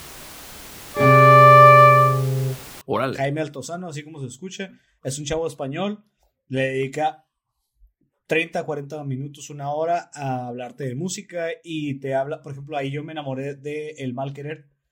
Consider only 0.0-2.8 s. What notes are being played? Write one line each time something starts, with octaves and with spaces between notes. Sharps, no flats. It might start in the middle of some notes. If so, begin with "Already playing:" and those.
C3 G#4 D5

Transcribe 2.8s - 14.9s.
Órale. Jaime Altozano, así como se escucha, es un chavo español, le dedica 30, 40 minutos, una hora a hablarte de música y te habla, por ejemplo, ahí yo me enamoré de El Mal Querer,